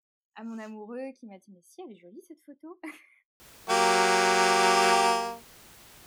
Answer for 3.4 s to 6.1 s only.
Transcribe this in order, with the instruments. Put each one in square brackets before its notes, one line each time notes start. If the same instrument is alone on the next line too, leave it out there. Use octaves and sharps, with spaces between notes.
[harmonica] F#3 A#3 G4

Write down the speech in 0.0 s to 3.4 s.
à mon amoureux qui m'a dit mais si, elle est jolie cette photo.